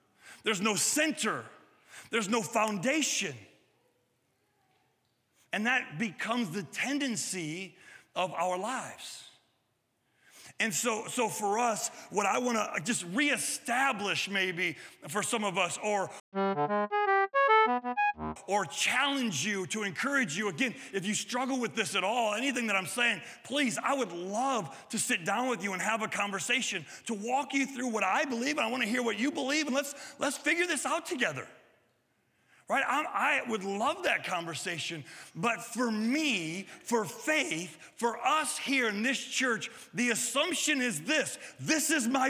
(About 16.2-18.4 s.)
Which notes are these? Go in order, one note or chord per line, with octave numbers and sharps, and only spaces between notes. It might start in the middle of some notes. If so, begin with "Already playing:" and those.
G3
D3
G#3
G#4
G4
C#5
A4
B3
B3
G#5
D#2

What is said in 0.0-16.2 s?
there's no center, there's no foundation. And that becomes the tendency of our lives. And so, so for us, what I want to just reestablish maybe for some of us or,